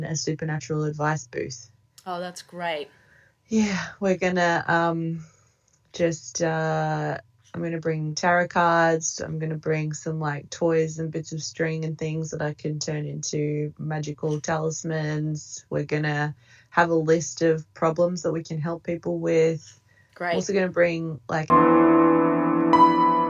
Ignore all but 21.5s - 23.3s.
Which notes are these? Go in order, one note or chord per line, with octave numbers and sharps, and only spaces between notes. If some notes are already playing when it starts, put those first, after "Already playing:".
Already playing: F2 E3 B3 D4 C6
B5